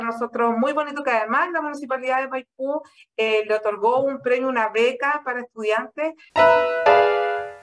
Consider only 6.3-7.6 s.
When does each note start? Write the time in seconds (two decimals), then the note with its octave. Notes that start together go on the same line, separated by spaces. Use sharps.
6.36 B4 E5 A#5
6.86 G#4 B4 D5 F5 A5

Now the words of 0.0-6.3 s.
nosotros muy bonito, que además la Municipalidad de Maipú eh, le otorgó un premio, una beca para estudiantes